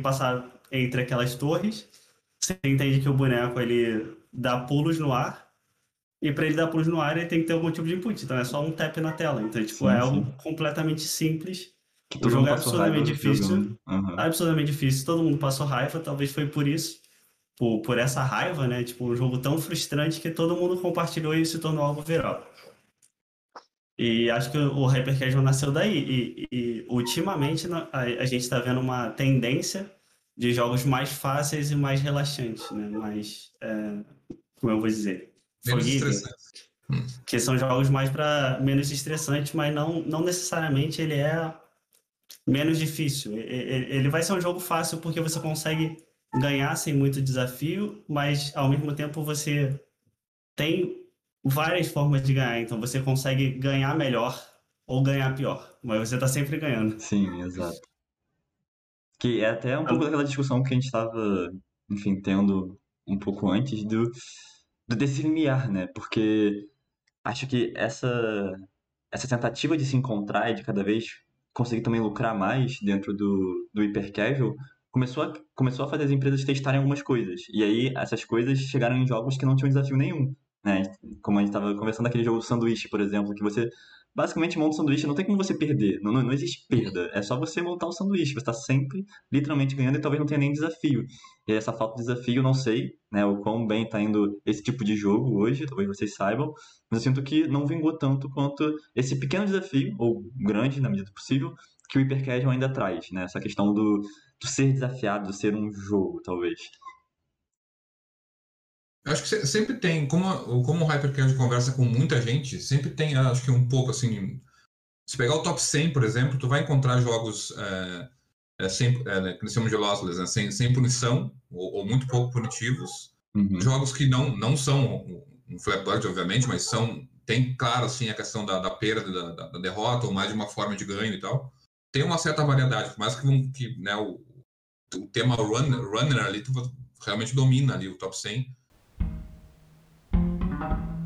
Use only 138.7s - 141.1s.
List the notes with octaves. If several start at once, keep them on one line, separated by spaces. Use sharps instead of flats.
D#3
F3
F#3
D3
D#3
E3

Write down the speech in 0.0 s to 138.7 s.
que passar entre aquelas torres. Você entende que o boneco ele dá pulos no ar. E para ele dar pulos no ar, ele tem que ter algum tipo de input. Então é só um tap na tela. Então, tipo, sim, é algo completamente simples. o jogo é absurdamente difícil. Uhum. Absurdamente difícil. Todo mundo passou raiva. Talvez foi por isso. Por, por essa raiva, né? Tipo, um jogo tão frustrante que todo mundo compartilhou e se tornou algo viral. E acho que o Hypercasual nasceu daí. E, e ultimamente a, a gente está vendo uma tendência de jogos mais fáceis e mais relaxantes, né? Mais, é, como eu vou dizer, forgiving. Que são jogos mais para menos estressantes, mas não, não necessariamente ele é menos difícil. Ele vai ser um jogo fácil porque você consegue ganhar sem muito desafio, mas ao mesmo tempo você tem várias formas de ganhar. Então você consegue ganhar melhor ou ganhar pior, mas você está sempre ganhando. Sim, exato. Que é até um pouco daquela discussão que a gente estava, enfim, tendo um pouco antes do, do desse limiar, né? Porque acho que essa, essa tentativa de se encontrar e de cada vez conseguir também lucrar mais dentro do, do hipercasual começou a, começou a fazer as empresas testarem algumas coisas. E aí essas coisas chegaram em jogos que não tinham desafio nenhum. né? Como a gente estava conversando naquele jogo sanduíche, por exemplo, que você basicamente monta um sanduíche, não tem como você perder, não, não, não existe perda, é só você montar um sanduíche, você está sempre literalmente ganhando e talvez não tenha nem desafio. E essa falta de desafio, não sei, né, o quão bem está indo esse tipo de jogo hoje, talvez vocês saibam, mas eu sinto que não vingou tanto quanto esse pequeno desafio, ou grande na medida do possível, que o Hyper ainda traz, né, essa questão do, do ser desafiado, do ser um jogo, talvez. Eu acho que sempre tem, como, como o Hypercard conversa com muita gente, sempre tem, acho que um pouco assim. Se pegar o top 100, por exemplo, tu vai encontrar jogos é, é, sem, é, né, que nós chamamos de lossless, né, sem, sem punição, ou, ou, muito pouco punitivos. Uhum. Jogos que não, não são um flapbird, obviamente, mas são. Tem, claro, assim, a questão da, da perda, da, da, derrota, ou mais de uma forma de ganho e tal. Tem uma certa variedade, por mais que, que né, o, o tema runner, runner ali, tu realmente domina ali o top 100